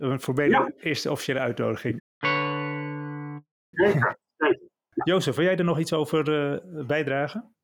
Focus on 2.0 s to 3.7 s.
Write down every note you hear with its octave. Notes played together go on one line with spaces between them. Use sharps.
D3 B4 C#5